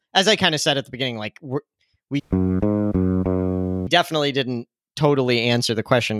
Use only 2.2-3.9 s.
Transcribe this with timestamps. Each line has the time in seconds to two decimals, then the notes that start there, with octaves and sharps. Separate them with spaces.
2.33 F#2
2.62 G#2
2.94 F#2
3.26 F#2